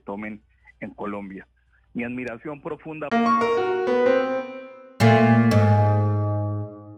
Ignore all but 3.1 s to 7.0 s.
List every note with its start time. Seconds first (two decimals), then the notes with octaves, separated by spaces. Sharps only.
3.11 A#3
3.26 C#6
3.41 A#4
3.57 F#4
3.87 B3
4.06 C4
5.00 A#2 A3 F4
5.51 G#2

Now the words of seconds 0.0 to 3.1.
tomen en Colombia. Mi admiración profunda